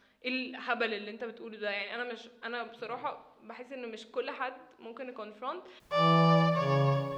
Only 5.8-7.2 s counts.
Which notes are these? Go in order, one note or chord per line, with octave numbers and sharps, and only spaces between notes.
E3 D5
C#3 C#5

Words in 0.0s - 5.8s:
إيه الهبل اللي أنت بتقوله ده؟ يعني أنا مش أنا بصراحة بحس إن مش كل حد ممكن يكونفرونت